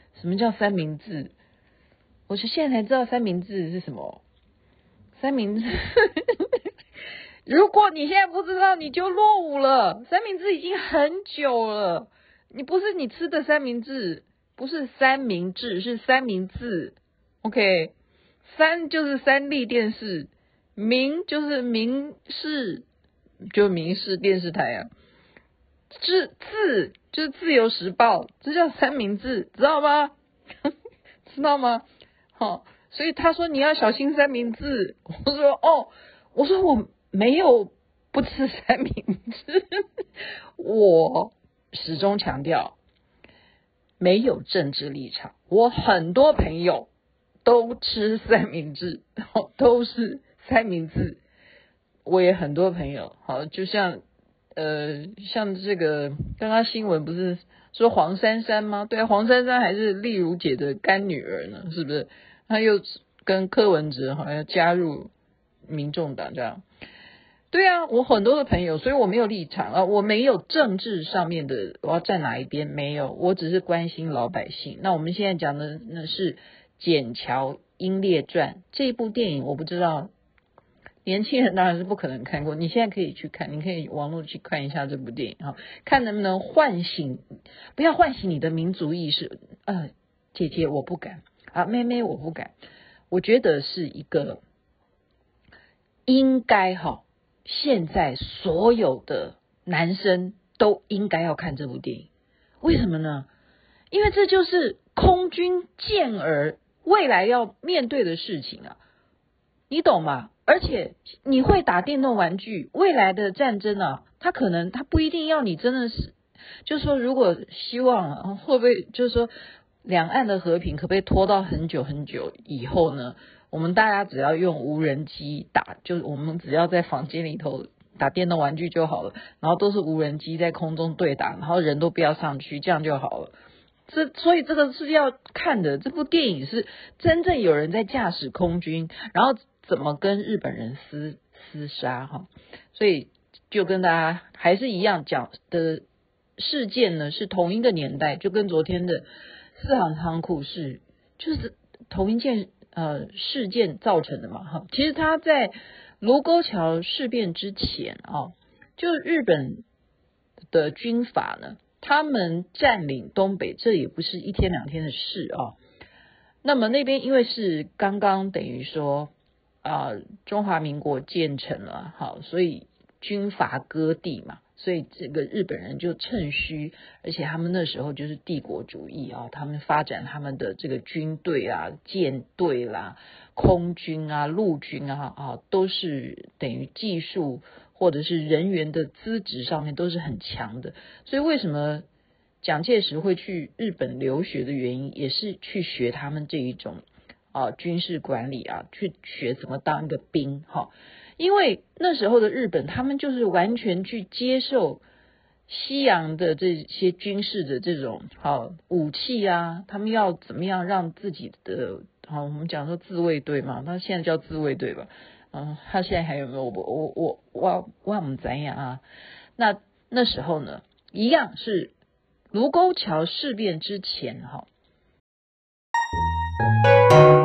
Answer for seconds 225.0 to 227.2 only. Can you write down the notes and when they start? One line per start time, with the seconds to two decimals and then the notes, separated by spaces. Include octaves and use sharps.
225.74 A#5 A#6
225.93 E2
226.40 A2 G#5
226.64 B4 C#5
226.90 D3 D#3 F#4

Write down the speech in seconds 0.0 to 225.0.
什么叫三明治。我是现在才知道三明治是什么。三明治，如果你现在不知道，你就落伍了。三明治已经很久了，你不是你吃的三明治。不是三明治，是三明治。OK，三就是三立电视，明就是明视，就明视电视台啊。自自就是自由时报，这叫三明治，知道吗？知道吗？好，所以他说你要小心三明治。我说哦，我说我没有不吃三明治，我始终强调。没有政治立场，我很多朋友都吃三明治，都是三明治。我也很多朋友，好，就像呃，像这个刚刚新闻不是说黄珊珊吗？对啊，黄珊珊还是丽如姐的干女儿呢，是不是？她又跟柯文哲好像加入民众党这样。对啊，我很多的朋友，所以我没有立场啊，我没有政治上面的我要站哪一边，没有，我只是关心老百姓。那我们现在讲的那是《筧桥英烈传》这部电影，我不知道年轻人当然是不可能看过，你现在可以去看，你可以网络去看一下这部电影啊，看能不能唤醒，不要唤醒你的民族意识。呃，姐姐我不敢啊，妹妹我不敢，我觉得是一个应该哈。现在所有的男生都应该要看这部电影，为什么呢？因为这就是空军健儿未来要面对的事情啊，你懂吗？而且你会打电动玩具，未来的战争啊，他可能他不一定要你真的是，就是说，如果希望啊，会不会就是说两岸的和平可不可以拖到很久很久以后呢？我们大家只要用无人机打，就我们只要在房间里头打电动玩具就好了，然后都是无人机在空中对打，然后人都不要上去，这样就好了。这所以这个是要看的，这部电影是真正有人在驾驶空军，然后怎么跟日本人厮厮杀哈，所以就跟大家还是一样讲的事件呢，是同一个年代，就跟昨天的四行仓库是就是同一件呃事件造成的嘛哈。其实他在卢沟桥事变之前啊，就日本的军阀呢。他们占领东北，这也不是一天两天的事啊。那么那边因为是刚刚等于说啊，中华民国建成了，好，所以军阀割地嘛，所以这个日本人就趁虚，而且他们那时候就是帝国主义啊，他们发展他们的这个军队啊、舰队啦、空军啊、陆军啊啊，都是等于技术。或者是人员的资质上面都是很强的，所以为什么蒋介石会去日本留学的原因，也是去学他们这一种啊军事管理啊，去学怎么当一个兵哈。因为那时候的日本，他们就是完全去接受西洋的这些军事的这种好武器啊，他们要怎么样让自己的好，我们讲说自卫队嘛，他现在叫自卫队吧。嗯，他现在还有没有？我我我我我们怎样啊？那那时候呢，一样是卢沟桥事变之前哈，